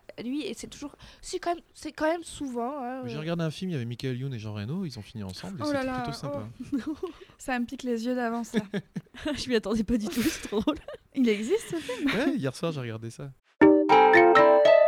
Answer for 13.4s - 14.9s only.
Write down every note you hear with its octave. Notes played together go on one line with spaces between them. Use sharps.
D#4 G4 D5
G3 C4 A4 G5 G#5 A#5
F4 A6 A#6 C#7
C4 E4 D5 E6 A#6
D#5 E5 A5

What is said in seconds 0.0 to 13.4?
lui et c'est toujours. C'est quand même, c'est quand même souvent. hein, J'ai euh, regardé un film, il y avait Michael Youn et Jean Reno, ils ont fini ensemble et Oh là c'était là, plutôt sympa. Ça me pique les yeux d'avance là. je m'y attendais pas du tout, c'est trop drôle. Il existe ce film? Ouais, hier soir j'ai regardé ça.